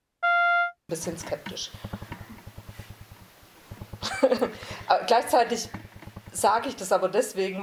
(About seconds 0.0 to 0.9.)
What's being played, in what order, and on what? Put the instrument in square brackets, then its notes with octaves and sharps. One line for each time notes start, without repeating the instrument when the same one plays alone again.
[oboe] F5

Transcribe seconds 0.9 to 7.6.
bisschen skeptisch. gleichzeitig sage ich das aber deswegen,